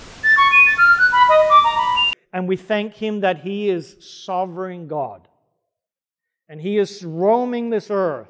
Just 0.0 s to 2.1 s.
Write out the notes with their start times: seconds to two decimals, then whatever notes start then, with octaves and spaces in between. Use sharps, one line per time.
0.24 A6
0.37 C#6
0.52 D#7
0.66 A6
0.78 F6
0.98 F#6
1.12 B5
1.29 D#5
1.50 D6
1.64 A#5
1.78 B5
1.96 F7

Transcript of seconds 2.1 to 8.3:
and we thank Him that He is sovereign God. And He is roaming this earth.